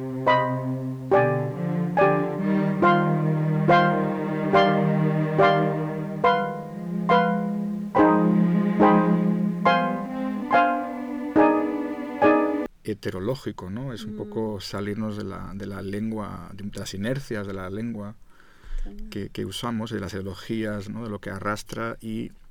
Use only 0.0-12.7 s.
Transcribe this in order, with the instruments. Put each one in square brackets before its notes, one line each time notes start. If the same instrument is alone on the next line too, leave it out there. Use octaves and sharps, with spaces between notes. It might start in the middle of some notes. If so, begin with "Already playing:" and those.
Already playing: [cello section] C3
[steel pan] C5 D#5 B5
[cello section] B2 D3 [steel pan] G4 D5 G#5
[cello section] D3 F3
[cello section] D3 F3 [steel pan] G4 D5 G#5
[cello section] D#3 G3
[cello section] D#3 G3 [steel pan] F4 C5 F5 C6
[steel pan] F4 C5 F5 C6
G4 D5 F5 C6
G4 D5 F5 C6
[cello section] F3 G#3 [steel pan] B4 F5 C6
[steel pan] B4 F5 C6
[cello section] F3 G#3 [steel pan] D#4 G#4 C5 G5 B5
[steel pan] D#4 G#4 C5 G5 B5
[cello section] G3 B3 [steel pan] C5 F5 G#5 C6
[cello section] G#3 C4
[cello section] B3 D4 [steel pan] C5 F5 G#5 C6
[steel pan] D#4 G#4 D5 G#5
D#4 G#4 D5 G#5